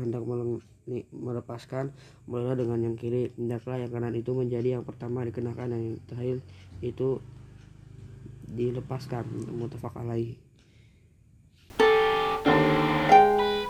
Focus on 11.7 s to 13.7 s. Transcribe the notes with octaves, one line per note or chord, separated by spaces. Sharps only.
C#4 G4 A4
D#2 D3 C4 D4
G#3 F5 G5
B4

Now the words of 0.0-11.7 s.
hendak melepaskan mulailah dengan yang kiri. Hendaklah yang kanan itu menjadi yang pertama dikenakan dan yang terakhir itu dilepaskan. Mutafak alaih.